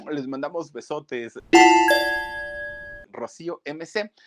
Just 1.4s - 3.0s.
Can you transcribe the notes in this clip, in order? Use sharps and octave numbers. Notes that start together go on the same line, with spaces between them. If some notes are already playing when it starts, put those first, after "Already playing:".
E4 F4 F#5 A5
D5 G#6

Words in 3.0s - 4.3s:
Rocío MC.